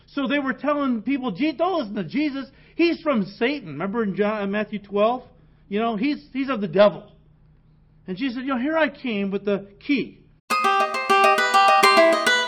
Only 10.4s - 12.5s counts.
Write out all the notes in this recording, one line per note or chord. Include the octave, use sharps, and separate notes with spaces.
C5 D#6
G4
D#5
C5
G4
D#5
B4
G4
D#5
G4 C6
E4
D#5
B4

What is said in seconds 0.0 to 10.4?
So they were telling people, don't listen to Jesus. He's from Satan. Remember in John, uh, Matthew 12? You know, he's, he's of the devil. And Jesus said, You know, here I came with the key,